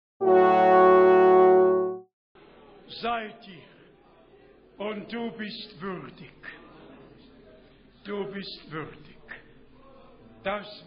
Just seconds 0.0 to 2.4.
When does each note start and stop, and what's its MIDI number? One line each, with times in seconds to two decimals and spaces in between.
0.22 1.97 45
0.22 1.97 54
0.22 1.97 66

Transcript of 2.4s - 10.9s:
sei dir. Und du bist würdig. Du bist würdig. Das